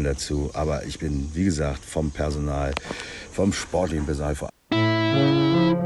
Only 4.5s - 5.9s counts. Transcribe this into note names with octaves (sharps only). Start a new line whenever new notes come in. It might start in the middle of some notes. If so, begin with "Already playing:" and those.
A2 E4
C#3
F3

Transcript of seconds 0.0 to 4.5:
dazu. Aber ich bin, wie gesagt, vom Personal, vom sportlichen Personal vor